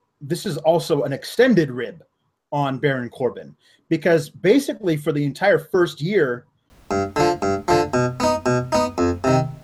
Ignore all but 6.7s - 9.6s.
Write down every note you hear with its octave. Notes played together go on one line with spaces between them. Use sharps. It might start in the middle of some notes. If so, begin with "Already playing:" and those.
G2
D3 F3
G2
D3 F3
B2
B3 D#4
B2
B3 D#4
F2
C3 D#3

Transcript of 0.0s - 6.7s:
this is also an extended rib on Baron Corbin because basically for the entire first year